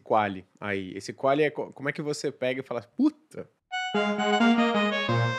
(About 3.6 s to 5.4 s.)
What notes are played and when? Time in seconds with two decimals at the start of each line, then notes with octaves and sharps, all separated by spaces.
3.72 F#5
3.94 G#3 F5
4.18 G#3 F#5
4.32 F#5
4.40 A#3 F5
4.58 A#3 D#5
4.74 G#3 D#5
4.92 C#5
5.08 A#2 C5